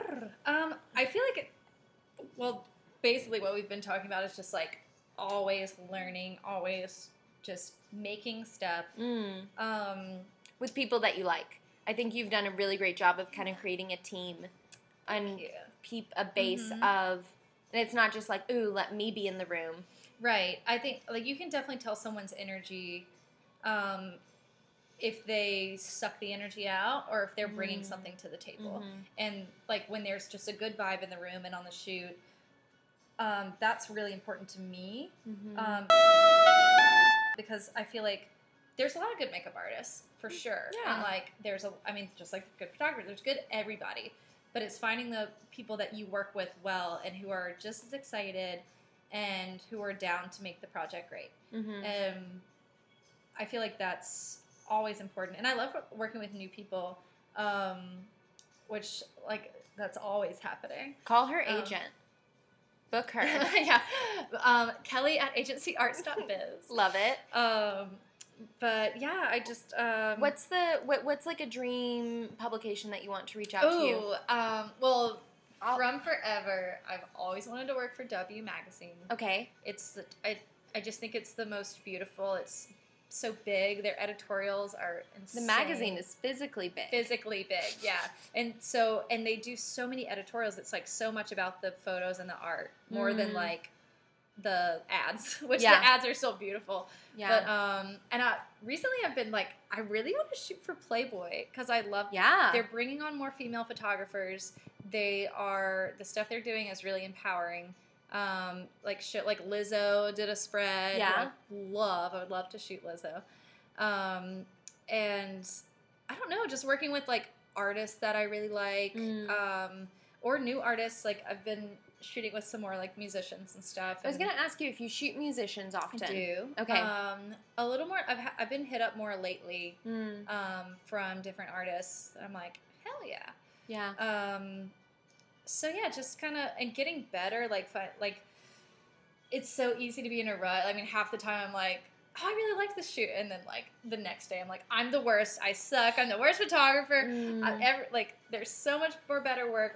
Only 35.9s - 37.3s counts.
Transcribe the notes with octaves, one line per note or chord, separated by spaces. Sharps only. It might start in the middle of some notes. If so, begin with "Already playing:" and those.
Already playing: E5
F#5
A5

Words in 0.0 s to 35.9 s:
Um, I feel like it. Well, basically, what we've been talking about is just like always learning, always just making stuff. Mm, Um, with people that you like. I think you've done a really great job of kind of creating a team and keep a base Mhm. of and it's not just like, ooh, let me be in the room. Right. I think like you can definitely tell someone's energy um, if they suck the energy out or if they're bringing Mm. something to the table. Mhm. And like when there's just a good vibe in the room and on the shoot, um, that's really important to me Mhm. um,